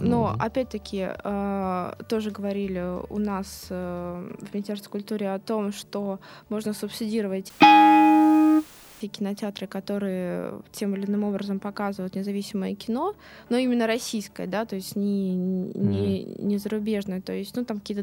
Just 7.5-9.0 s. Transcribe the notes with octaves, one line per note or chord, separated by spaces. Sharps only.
D#4 G#5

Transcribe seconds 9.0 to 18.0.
те кинотеатры, которые тем или иным образом показывают независимое кино, но именно российское, да, то есть не, не, не зарубежное, то есть, ну, там какие-то